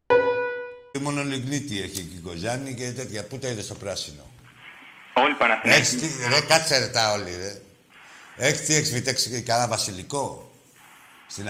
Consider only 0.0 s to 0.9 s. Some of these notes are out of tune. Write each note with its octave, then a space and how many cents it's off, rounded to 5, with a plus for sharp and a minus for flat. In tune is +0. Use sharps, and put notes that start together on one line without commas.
B4 -15